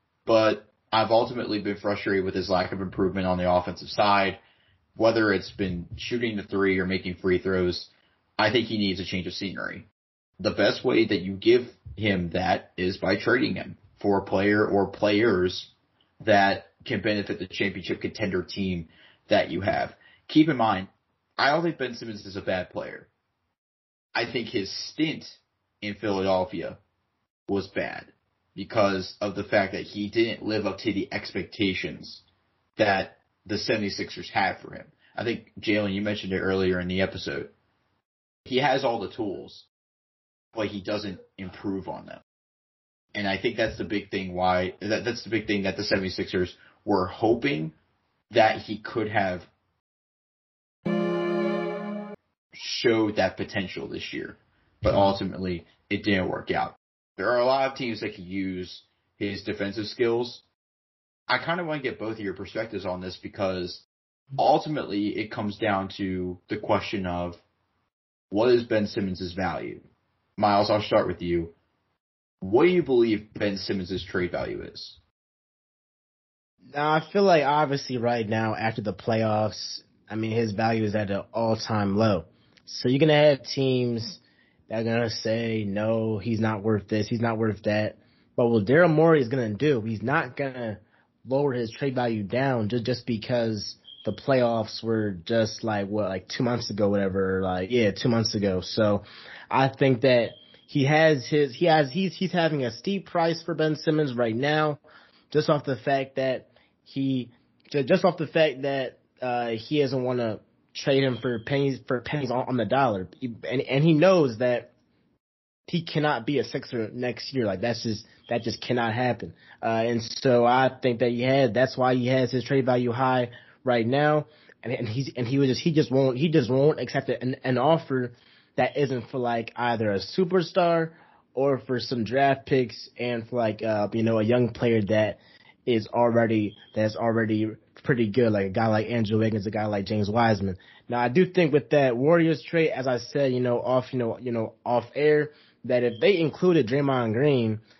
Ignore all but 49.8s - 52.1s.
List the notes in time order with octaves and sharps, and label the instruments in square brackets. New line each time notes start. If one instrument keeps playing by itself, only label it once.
[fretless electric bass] F3 [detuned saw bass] G#3 [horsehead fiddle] F4 D5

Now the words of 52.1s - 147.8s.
showed that potential this year. But ultimately, it didn't work out. There are a lot of teams that could use his defensive skills I kind of want to get both of your perspectives on this because ultimately it comes down to the question of what is Ben Simmons' value? Miles, I'll start with you. What do you believe Ben Simmons' trade value is? Now, I feel like obviously right now after the playoffs, I mean his value is at an all-time low. So you're gonna have teams that are gonna say, no, he's not worth this, he's not worth that. But what Daryl Morey is gonna do, he's not gonna lower his trade value down just just because the playoffs were just like what like two months ago, whatever. Like yeah, two months ago. So I think that he has his he has he's he's having a steep price for Ben Simmons right now, just off the fact that he just off the fact that uh he doesn't want to trade him for pennies for pennies on, the dollar, and and he knows that he cannot be a Sixer next year. Like that's just that just cannot happen. Uh, and so I think that he had that's why he has his trade value high right now. And, and he's and he was just he just won't he just won't accept an, an offer that isn't for like either a superstar or for some draft picks and for like uh you know a young player that is already that's already pretty good, like a guy like Andrew Wiggins, a guy like James Wiseman. Now I do think with that Warriors trade, as I said, you know, off you know, you know, off air, that if they included Draymond Green